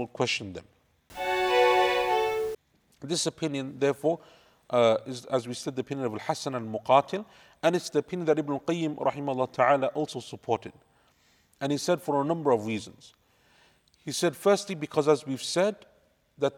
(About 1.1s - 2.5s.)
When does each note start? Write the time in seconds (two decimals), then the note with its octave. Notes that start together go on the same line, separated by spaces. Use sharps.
1.19 F#4 C#5 F#5 A5
1.49 B4
1.80 B4
2.10 A4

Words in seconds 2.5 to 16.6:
This opinion, therefore, uh, is, as we said, the opinion of Al-Hasan al-Muqatil, and it's the opinion that Ibn al-Qayyim rahimahullah ta'ala also supported. And he said for a number of reasons. He said, firstly, because as we've said, that